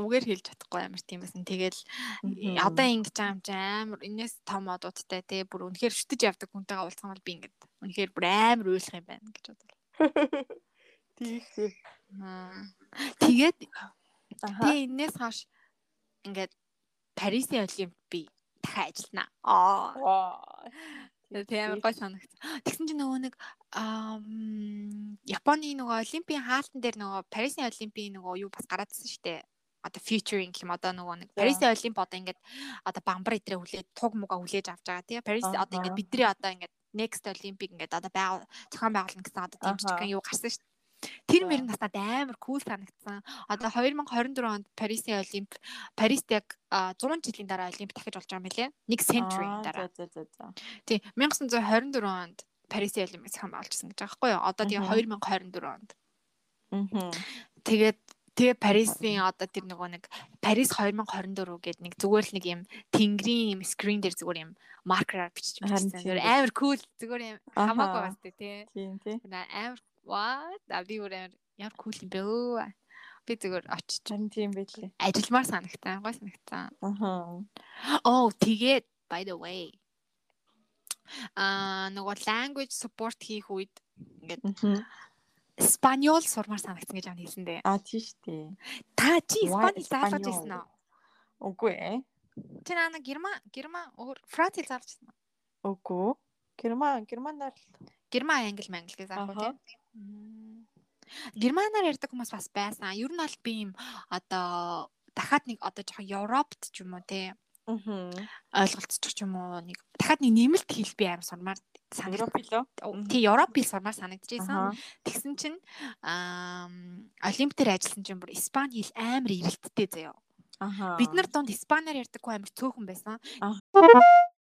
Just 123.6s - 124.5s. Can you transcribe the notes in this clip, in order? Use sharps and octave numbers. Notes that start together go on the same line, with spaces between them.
G4
E4
A#4
B3
F5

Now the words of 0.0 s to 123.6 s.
үгээр хэлж чадахгүй амар тийм байсан. Тэгэл Мгм. одоо ингэж байгаа юм чи амар энэс том одуудтай те бүр үнэхээр шүтэж явдаг хүнтэйгээ уулзах юм бол би ингэж үнэхээр бүр амар уйлах юм байна гэж бодлоо. Тийхээ. Аа. Тэгээд би энэс хойш ингээд Парисын олимп би дахиад ажиллана. Аа. Тийм амар гой санагц. Тэгсэн чинь нөгөө нэг Японы нөгөө олимпийн хаалтан дээр нөгөө Парисын олимпийн нөгөө юу бас гараадсэн шүү дээ. Одоо featuring юм одоо нөгөө нэг Парисын олимп одоо ингээд одоо бамбар идрээ хүлээд туг муга хүлээж авч байгаа тийм Парис одоо ингээд бидний одоо ингээд next олимпик ингээд одоо зохион байгуулна гэсэн одоо тийм Аха. жижигхэн юу гарсан шүү. Тэр мөр нас надад амар cool санагдсан. Одоо 2024 онд Парисын олимп Парист яг а, 100 жилийн дараа олимп дахиж болж байгаа юм билэ. Нэг century Аа, дараа. Тий 1924 онд Парисын олимпиад зохион байгуулжсэн гэж байгаа байхгүй юу? Одоо тэгээ Мгм. 2024 онд. Мгм. Тэгээд тэгээ Парисын одоо тэр нөгөө нэг Парис 2024 гэдэг нэг зүгээр л нэг юм тэнгэрийн юм скрин дээр зүгээр юм маркераар бичиж тийм Зүгээр амар cool зүгээр юм хамаагүй бастай тий. Тийм тий. Амар what? А би бүр амар ямар cool юм бэ өө. Би зүгээр очиж Харин тийм байлээ. ажилмаар санагтаа. Гой санагтаа. Аха. Oh, тэгээд by the way. Аа нөгөө language support хийх үед ингээд Мгм. Спаньол сурмаар санагдсан гэж ам хэлсэн дээ. А тийш тий. Та чи Испани заалгаж ирсэн үү? Үгүй ээ. Чи наа герман герман өөр Франц хэл заалж ирсэн үү? Үгүй. Герман германаар. Герман англи мангли гэж заах Аха. Германаар ярьдаг хүмүүс бас байсан. Ер нь бол би юм одоо дахиад нэг одоо жоохон Европт ч юм уу те ойлголцчих ч юм уу нэг дахиад нэг нэмэлт хэл би аим сурмаар санагдав. Тий Европ хэл сурмаар санагдчихсан. Тэгсэн чинь аа олимп дээр ажилласан чинь бүр Испани хэл амар эрэлттэй заяа. Бид нар донд Испаниар ярьдаггүй амар цөөхөн байсан.